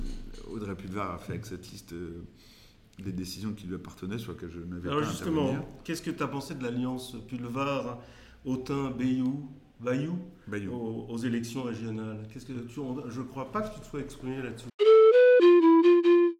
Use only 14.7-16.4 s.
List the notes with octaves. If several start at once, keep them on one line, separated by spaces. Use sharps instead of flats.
G#4
A4
B4
F4
E4
F4
F4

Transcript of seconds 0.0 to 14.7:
Audrey Pulvar a fait avec cette liste des décisions qui lui appartenaient, sur lesquelles je n'avais Alors pas à justement, qu'est-ce que tu as pensé de l'alliance Pulvar, Autun, Bayou, Bayou Bayou. aux, aux élections régionales? Qu'est-ce que tu, Je crois pas que tu te sois exprimé là-dessus.